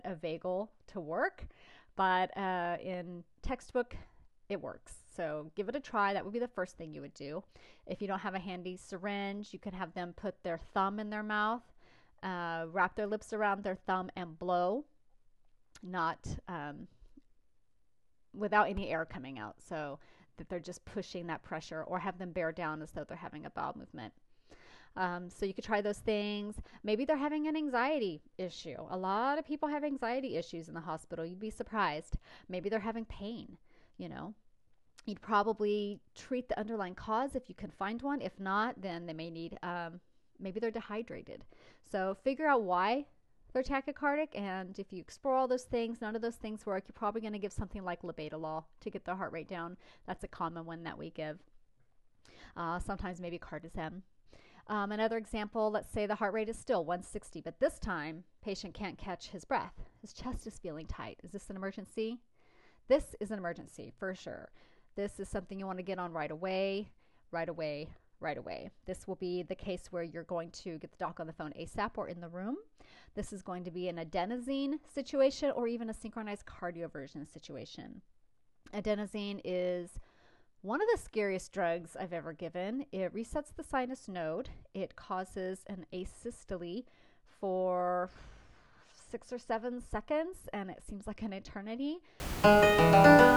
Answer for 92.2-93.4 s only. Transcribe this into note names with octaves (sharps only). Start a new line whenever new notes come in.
G#3
D#5
E3
G3
D4
B3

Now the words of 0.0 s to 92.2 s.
a vagal to work, but uh, in textbook it works. So give it a try. That would be the first thing you would do. If you don't have a handy syringe, you could have them put their thumb in their mouth, uh, wrap their lips around their thumb, and blow, not um, without any air coming out. So that they're just pushing that pressure, or have them bear down as though they're having a bowel movement. Um, so you could try those things. Maybe they're having an anxiety issue. A lot of people have anxiety issues in the hospital. You'd be surprised. Maybe they're having pain you know. You'd probably treat the underlying cause if you can find one. If not, then they may need, um, maybe they're dehydrated. So figure out why they're tachycardic. And if you explore all those things, none of those things work, you're probably going to give something like labetalol to get their heart rate down. That's a common one that we give. Uh, sometimes maybe cardizem. Um, another example, let's say the heart rate is still 160, but this time patient can't catch his breath. His chest is feeling tight. Is this an emergency? This is an emergency for sure. This is something you want to get on right away, right away, right away. This will be the case where you're going to get the doc on the phone ASAP or in the room. This is going to be an adenosine situation or even a synchronized cardioversion situation. Adenosine is one of the scariest drugs I've ever given. It resets the sinus node, it causes an asystole for six or seven seconds, and it seems like an eternity.